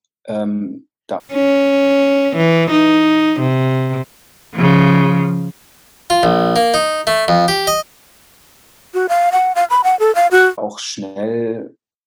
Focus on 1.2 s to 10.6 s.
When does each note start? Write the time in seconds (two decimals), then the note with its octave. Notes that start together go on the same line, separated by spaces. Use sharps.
1.33 C#4
2.36 E3
2.71 D#4
3.40 C3
4.54 C#3 F3
6.10 F4
6.23 A#1
6.56 A#3
6.74 D#4
7.07 A3
7.28 F2
7.48 G4
7.67 D#5
8.94 F#4
9.09 F5
9.32 F#5
9.55 F5
9.70 B5
9.84 F#5
9.99 A4
10.15 F5
10.32 F#4